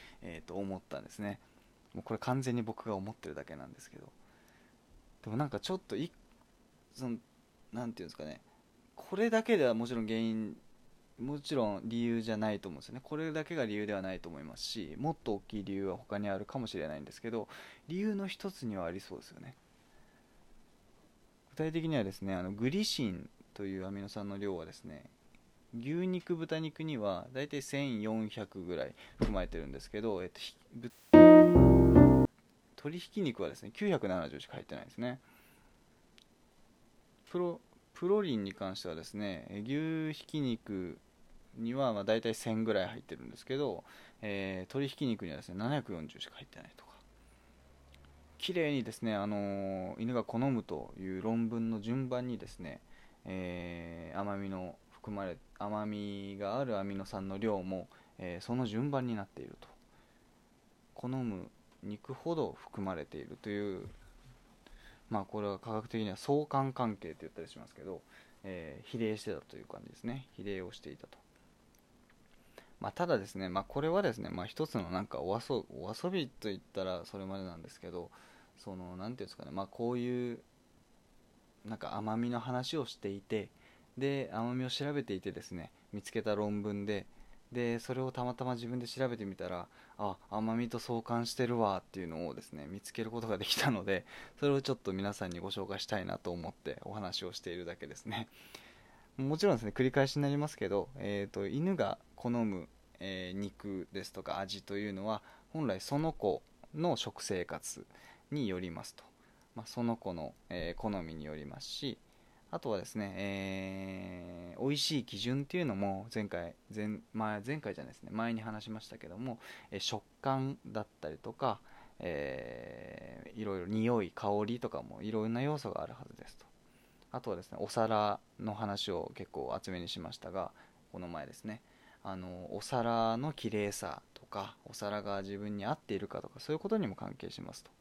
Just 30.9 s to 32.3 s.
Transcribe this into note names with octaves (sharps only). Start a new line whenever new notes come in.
F3 D#4
C2
C2 D4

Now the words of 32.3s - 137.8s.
鶏ひき肉はですね、970しか入ってないですね。プロプロリンに関してはですね、牛ひき肉 にはまあ大体1000ぐらい入ってるんですけど、えー、鶏ひき肉にはですね740しか入ってないとか。綺麗にですね、あのー、犬が好むという論文の順番にですね、えー、甘みの含まれ甘みがあるアミノ酸の量も、えー、その順番になっていると。好む肉ほど含まれているというまあこれは科学的には相関関係って言ったりしますけど、えー、比例してたという感じですね。比例をしていたと。まあ、ただですね、まあ、これはですね、まあ、一つのなんかお遊お遊びといったらそれまでなんですけど、その、なんていうんですかね、まあ、こういう、なんか甘みの話をしていて、で、甘みを調べていてですね、見つけた論文で、で、それをたまたま自分で調べてみたら、あ、甘みと相関してるわっていうのをですね、見つけることができたので、それをちょっと皆さんにご紹介したいなと思ってお話をしているだけですね。もちろんですね、繰り返しになりますけど、えっ、ー、と、犬が好む、えー、肉ですとか味というのは、本来その子の食生活によりますと。まあ、その子の、えー、好みによりますし、あとはですね、えー、美味しい基準っていうのも前回、前、前前回じゃないですね、前に話しましたけども、えー、食感だったりとか、えー、いろいろ匂い、香りとかもいろんな要素があるはずですと。あとはですね、お皿の話を結構厚めにしましたが、この前ですね、あの、お皿の綺麗さとか、お皿が自分に合っているかとか、そういうことにも関係しますと。